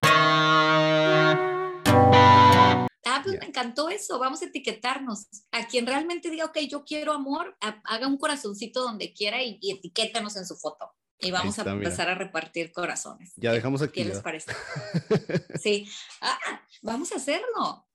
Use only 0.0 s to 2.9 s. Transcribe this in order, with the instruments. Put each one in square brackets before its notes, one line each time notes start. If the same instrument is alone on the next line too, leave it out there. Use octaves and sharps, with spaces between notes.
[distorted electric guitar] D#3 [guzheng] C#5 D#5 E5
[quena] F#4
[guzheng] G2 B2 G3
[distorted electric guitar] D4 B4 [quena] B5
[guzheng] F#3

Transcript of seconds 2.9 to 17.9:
Ah, pues me encantó eso. Vamos a etiquetarnos. A quien realmente diga, ok, yo quiero amor, haga un corazoncito donde quiera y, etiquétanos en su foto. Y vamos a empezar a repartir corazones. Ya dejamos aquí. ¿Qué les parece? sí. Ah, vamos a hacerlo.